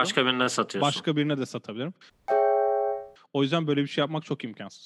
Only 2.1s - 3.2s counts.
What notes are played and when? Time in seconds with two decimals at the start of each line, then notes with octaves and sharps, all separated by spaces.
2.28 G#4 C#5 E5 G5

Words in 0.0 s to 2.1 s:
Başka birine satıyorsun. Başka birine de satabilirim.